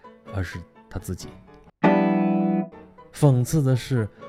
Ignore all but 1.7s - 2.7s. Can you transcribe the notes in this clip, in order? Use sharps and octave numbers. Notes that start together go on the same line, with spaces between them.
F3 G3 B3 D4 E4 G4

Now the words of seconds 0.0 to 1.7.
而是他自己。